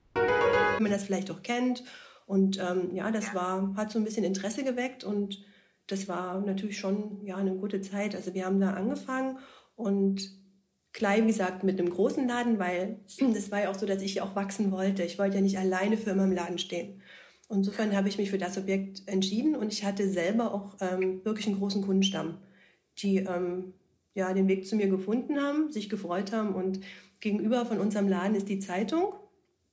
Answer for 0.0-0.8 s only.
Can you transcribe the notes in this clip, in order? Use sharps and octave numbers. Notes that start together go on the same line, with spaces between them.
F#4 A#4
G#4 B4
A#4 C#5
G#4 B4